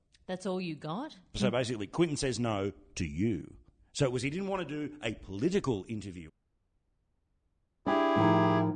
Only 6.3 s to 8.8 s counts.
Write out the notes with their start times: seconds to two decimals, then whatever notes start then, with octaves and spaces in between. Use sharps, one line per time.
7.86 D4 E4 G4 G#4
8.16 A2 D#3 F3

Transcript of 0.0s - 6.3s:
That's all you got? So basically, Quentin says no to you. So it was he didn't want to do a political interview.